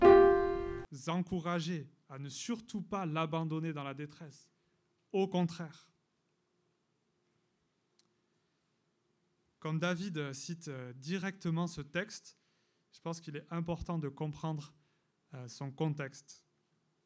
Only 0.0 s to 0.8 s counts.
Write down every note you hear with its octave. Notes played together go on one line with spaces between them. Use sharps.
F4 G4